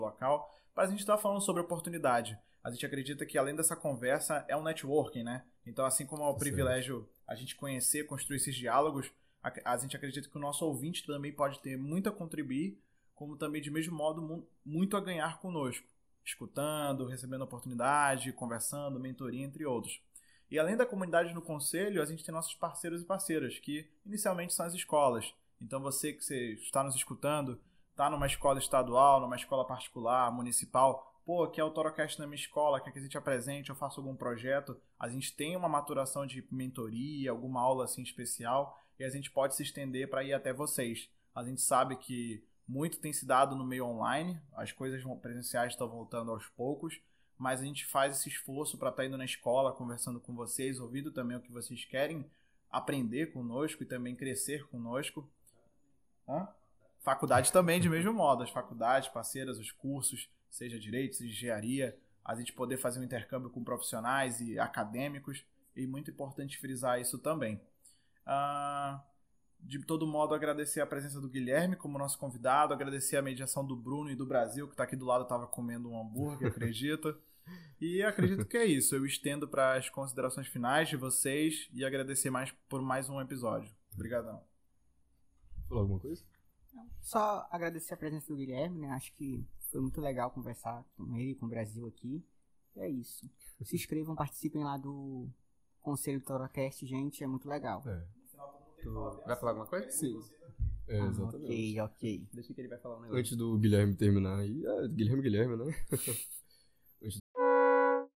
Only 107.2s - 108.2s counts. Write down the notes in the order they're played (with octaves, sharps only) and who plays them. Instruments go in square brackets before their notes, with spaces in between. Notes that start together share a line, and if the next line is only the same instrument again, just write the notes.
[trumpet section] C#4 B4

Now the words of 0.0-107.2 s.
local, para a gente estar falando sobre oportunidade. A gente acredita que além dessa conversa é um networking, né? Então, assim como é o Certo. privilégio a gente conhecer, construir esses diálogos, a, a gente acredita que o nosso ouvinte também pode ter muito a contribuir, como também, de mesmo modo, mu- muito a ganhar conosco. Escutando, recebendo oportunidade, conversando, mentoria, entre outros. E além da comunidade no conselho, a gente tem nossos parceiros e parceiras, que inicialmente são as escolas. Então você que você está nos escutando, está numa escola estadual, numa escola particular, municipal, pô, quer o Torocast na minha escola, quer que a gente apresente, eu faço algum projeto, a gente tem uma maturação de mentoria, alguma aula assim especial, e a gente pode se estender para ir até vocês. A gente sabe que muito tem se dado no meio online, as coisas presenciais estão voltando aos poucos, mas a gente faz esse esforço para estar indo na escola, conversando com vocês, ouvindo também o que vocês querem aprender conosco e também crescer conosco. Hã? Faculdade também, de mesmo modo. As faculdades, parceiras, os cursos, seja direito, seja engenharia, a gente poder fazer um intercâmbio com profissionais e acadêmicos. E muito importante frisar isso também. Ah, de todo modo, agradecer a presença do Guilherme como nosso convidado, agradecer a mediação do Bruno e do Brasil, que está aqui do lado, estava comendo um hambúrguer, acredita. E acredito que é isso. Eu estendo para as considerações finais de vocês e agradecer mais por mais um episódio. Obrigadão. Falou alguma coisa? Só agradecer a presença do Guilherme, né? Acho que foi muito legal conversar com ele, com o Brasil aqui. E é isso. Se inscrevam, participem lá do Conselho do Torocast, gente, é muito legal. É. Tu vai falar alguma coisa? Sim. É, Ah, exatamente. ok, ok. Deixa que ele vai falar um negócio. Antes do Guilherme terminar aí, é, Guilherme Guilherme, né? Antes